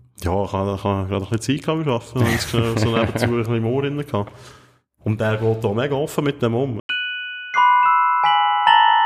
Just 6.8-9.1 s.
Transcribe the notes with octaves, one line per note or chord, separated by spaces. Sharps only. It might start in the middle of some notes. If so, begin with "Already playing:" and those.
F#6 D#7 F#7
B5 C6 D6 F#6 C7
E6 E7
G#5 B6 F#7
A5 A#5 A6 A#6 F#7 G7